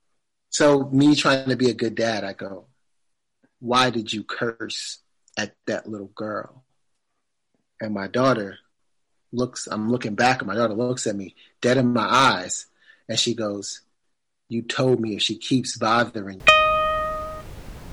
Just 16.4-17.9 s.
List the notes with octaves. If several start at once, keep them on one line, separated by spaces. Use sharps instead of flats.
D#5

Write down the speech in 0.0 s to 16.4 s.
So me trying to be a good dad, I go, why did you curse at that little girl? And my daughter looks, I'm looking back and my daughter looks at me dead in my eyes and she goes, you told me if she keeps bothering